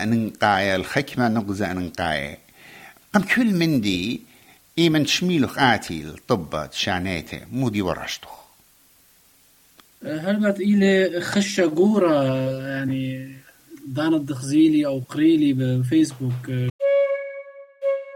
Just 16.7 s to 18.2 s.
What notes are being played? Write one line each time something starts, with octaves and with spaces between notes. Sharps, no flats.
C#5
C#5